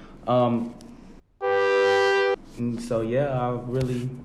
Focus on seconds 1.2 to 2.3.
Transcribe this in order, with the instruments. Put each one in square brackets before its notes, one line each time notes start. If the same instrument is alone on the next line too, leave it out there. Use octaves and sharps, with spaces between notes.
[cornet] G4 [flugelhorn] B4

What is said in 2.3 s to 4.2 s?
so yeah, I really